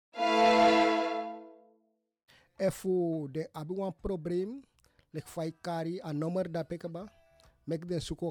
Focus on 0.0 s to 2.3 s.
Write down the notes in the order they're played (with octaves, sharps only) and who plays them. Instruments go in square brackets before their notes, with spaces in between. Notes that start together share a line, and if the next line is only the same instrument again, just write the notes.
[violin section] A3 E4 B4 F5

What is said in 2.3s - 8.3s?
Efu de abi wan probleem. Lek fai kari a nummer da pekaba. Mek den suko